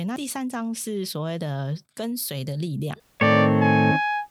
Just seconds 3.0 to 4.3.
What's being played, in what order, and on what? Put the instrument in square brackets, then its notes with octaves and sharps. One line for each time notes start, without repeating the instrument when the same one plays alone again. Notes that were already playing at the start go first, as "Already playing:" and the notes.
[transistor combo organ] A2 A3 [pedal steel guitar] D#3 C4 C#5 [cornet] D5
[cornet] G#5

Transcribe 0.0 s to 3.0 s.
那第三章是所谓的跟随的力量。